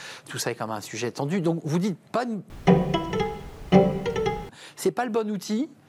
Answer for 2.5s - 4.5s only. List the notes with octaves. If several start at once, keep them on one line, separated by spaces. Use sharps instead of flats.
D2 C3 D#3 F#3 B3
E4
A4
G#4
F#2 D3 G3 C4
A#4
A4
G#4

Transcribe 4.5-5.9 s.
c'est pas le bon outil